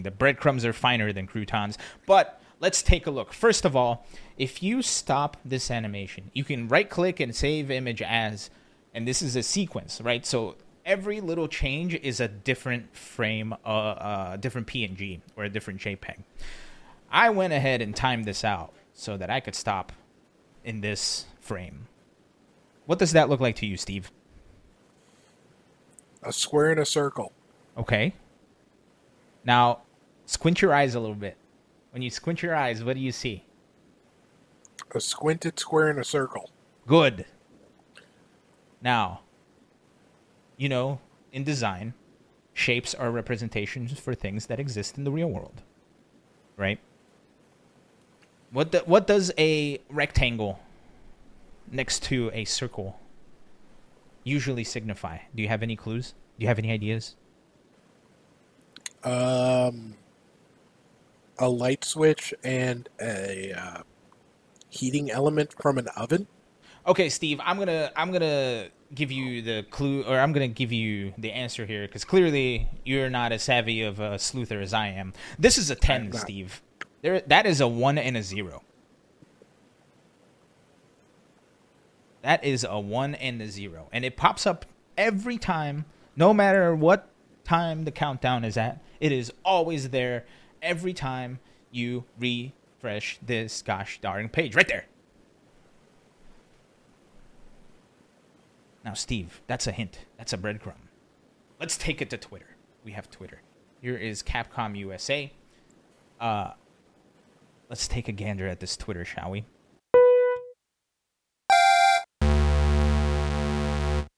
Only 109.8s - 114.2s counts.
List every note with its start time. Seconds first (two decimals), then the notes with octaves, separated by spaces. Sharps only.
109.94 B4
111.50 F5 G5
112.22 D2